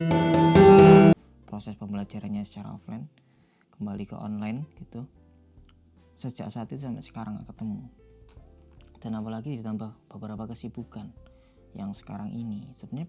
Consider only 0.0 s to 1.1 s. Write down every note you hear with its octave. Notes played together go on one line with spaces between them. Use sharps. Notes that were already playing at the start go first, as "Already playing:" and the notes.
Already playing: E3
D4
D4
G3
E3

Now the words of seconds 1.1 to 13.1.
proses pembelajarannya secara offline kembali ke online gitu. Sejak saat itu sampai sekarang gak ketemu. Dan apalagi ditambah beberapa kesibukan yang sekarang ini. Sebenarnya